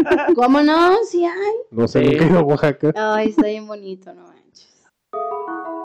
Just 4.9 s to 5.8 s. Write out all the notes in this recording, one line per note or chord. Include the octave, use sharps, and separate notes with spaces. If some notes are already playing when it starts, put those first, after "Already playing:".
G#4 A4 E5 F5 D#6
G#4 F#5 B5
E4 C#6 F#6
E5 F#5 B5